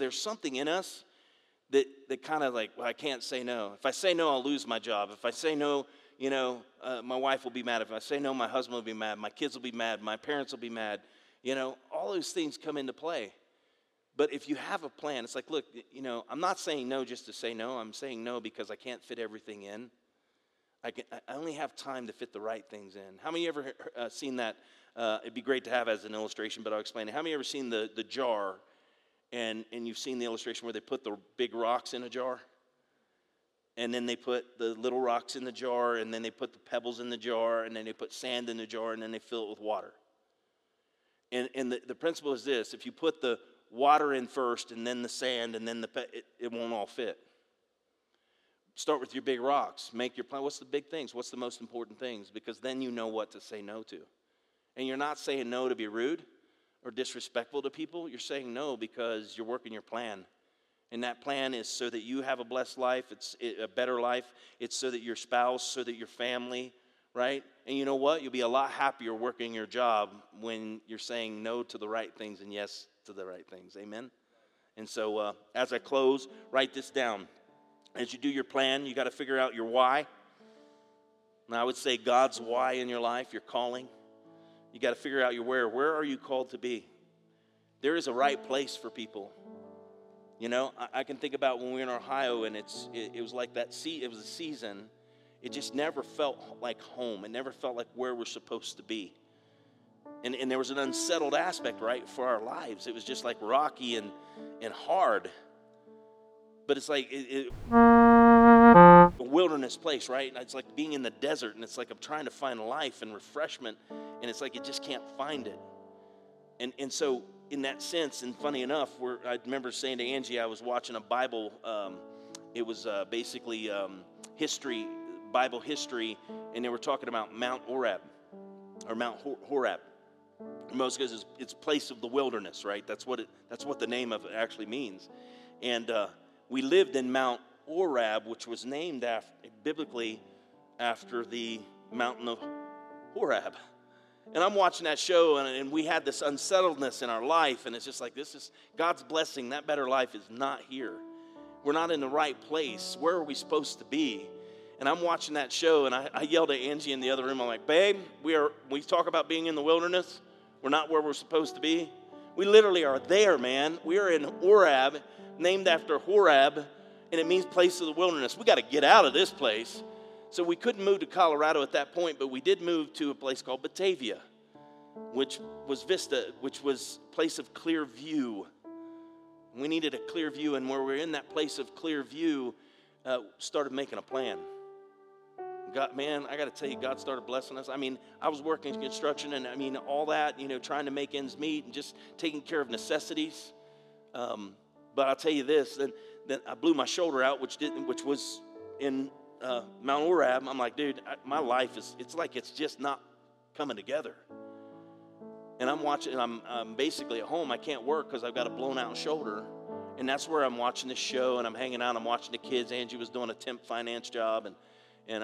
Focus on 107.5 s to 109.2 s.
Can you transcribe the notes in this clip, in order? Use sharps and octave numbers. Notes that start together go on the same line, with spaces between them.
A#3
F3